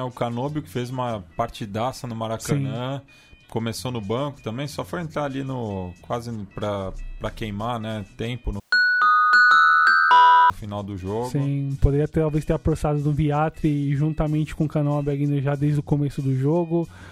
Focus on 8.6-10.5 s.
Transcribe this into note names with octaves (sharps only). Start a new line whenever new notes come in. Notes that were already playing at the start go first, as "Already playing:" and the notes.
F#6
D#6
F#6
E6
G6
B5